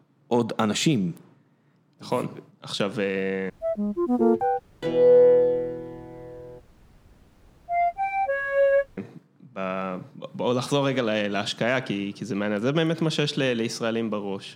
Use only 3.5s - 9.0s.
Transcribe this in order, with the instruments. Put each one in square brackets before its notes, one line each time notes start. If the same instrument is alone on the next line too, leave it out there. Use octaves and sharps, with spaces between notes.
[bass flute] E5
G#3
F4
B3
[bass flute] A#3 [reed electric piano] F4 A4
[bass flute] B4 [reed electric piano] G5
[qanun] B2 E3 B4
[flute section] F5
G5
C#5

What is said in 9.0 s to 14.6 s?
אה, בואו נחזור רגע לה- להשקיה, כי, כי זה מעניין, זה באמת מה שיש ל- לישראלים בראש.